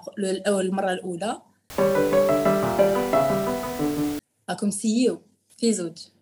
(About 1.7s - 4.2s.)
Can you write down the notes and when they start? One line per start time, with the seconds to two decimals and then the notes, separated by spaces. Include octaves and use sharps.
1.78 G3 C#5
1.95 D3 B4
2.12 G3 C#5
2.29 D3 E5
2.45 G3 E5
2.63 A#2
2.79 G3 D5
2.95 B3
3.13 C#3 E5
3.30 G3
3.46 B3
3.63 B3
3.79 D3
3.96 D3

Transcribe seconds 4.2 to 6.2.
راكم سيو في زوج.